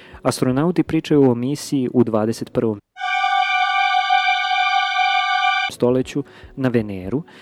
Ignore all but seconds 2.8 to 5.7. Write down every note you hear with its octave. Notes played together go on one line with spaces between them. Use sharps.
F#5 G5 D6